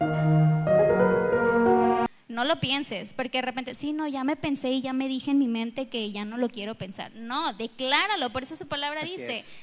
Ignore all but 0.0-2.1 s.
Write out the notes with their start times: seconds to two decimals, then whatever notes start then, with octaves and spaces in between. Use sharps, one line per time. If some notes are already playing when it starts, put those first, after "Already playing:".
0.01 D#3 F5
0.67 F#3 D#5
0.79 G#4
0.89 A#4
0.99 B4
1.32 A#3 A#4
1.66 F#4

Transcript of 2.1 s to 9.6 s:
No lo pienses, porque de repente, sí, no, ya me pensé y ya me dije en mi mente que ya no lo quiero pensar. No, decláralo, por eso su palabra Así dice, es.